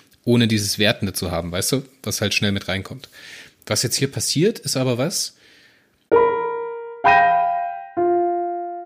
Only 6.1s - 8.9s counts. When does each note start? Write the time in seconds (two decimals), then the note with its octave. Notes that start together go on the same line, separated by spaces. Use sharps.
6.12 A#4 B5
7.04 F5 G5 B5 G6 A#6 D#7
7.97 F4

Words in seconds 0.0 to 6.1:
ohne dieses Wertende zu haben, weißt du, was halt schnell mit reinkommt. Was jetzt hier passiert, ist aber was,